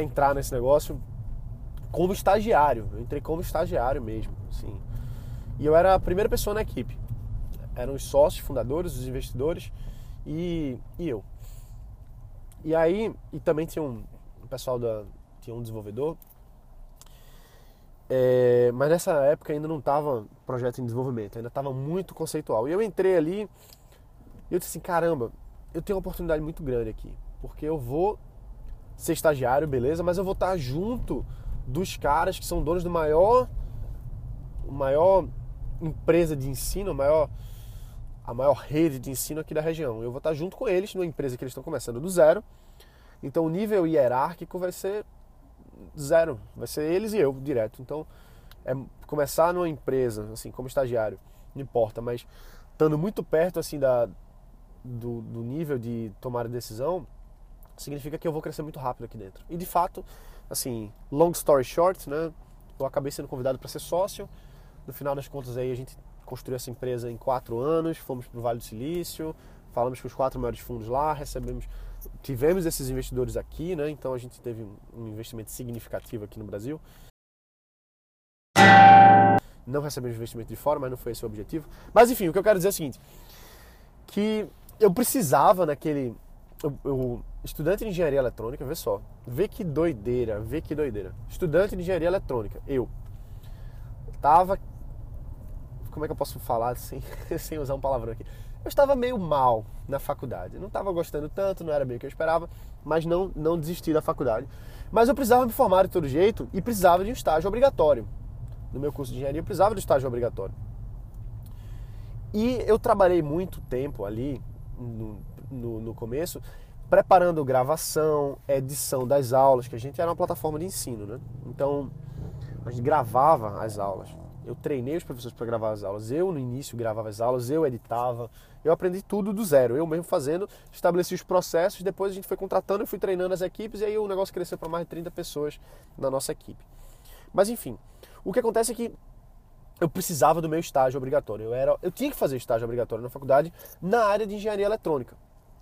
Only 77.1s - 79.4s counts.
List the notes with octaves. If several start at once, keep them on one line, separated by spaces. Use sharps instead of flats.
F2 A2 G3 C#4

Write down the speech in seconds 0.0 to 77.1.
entrar nesse negócio como estagiário. Eu entrei como estagiário mesmo, assim. E eu era a primeira pessoa na equipe. Eram os sócios, fundadores, os investidores e, e eu. E aí, e também tinha um, pessoal da. tinha um desenvolvedor. É, mas nessa época ainda não estava projeto em desenvolvimento, ainda estava muito conceitual. E eu entrei ali e eu disse assim: caramba, eu tenho uma oportunidade muito grande aqui, porque eu vou ser estagiário, beleza, mas eu vou estar junto dos caras que são donos do maior, maior empresa de ensino, maior, a maior rede de ensino aqui da região. Eu vou estar junto com eles numa empresa que eles estão começando do zero. Então o nível hierárquico vai ser zero, vai ser eles e eu direto. Então é começar numa empresa, assim, como estagiário, não importa, mas estando muito perto assim da do, do nível de tomar decisão, significa que eu vou crescer muito rápido aqui dentro. E de fato, assim, long story short, né? Eu acabei sendo convidado para ser sócio. No final das contas, aí a gente construiu essa empresa em quatro anos. Fomos para o Vale do Silício, falamos com os quatro maiores fundos lá, recebemos, tivemos esses investidores aqui, né? Então a gente teve um investimento significativo aqui no Brasil.